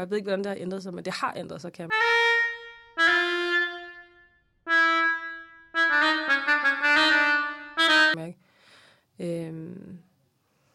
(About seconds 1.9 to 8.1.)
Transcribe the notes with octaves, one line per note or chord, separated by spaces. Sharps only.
A4
A#4
E4
F4
E4
E4
D4
D#4
C#4
D4
C#4
D4
D#4
D4
E4
D#4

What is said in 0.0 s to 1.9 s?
Jeg ved ikke, hvordan det har ændret sig, men det har ændret sig, kan jeg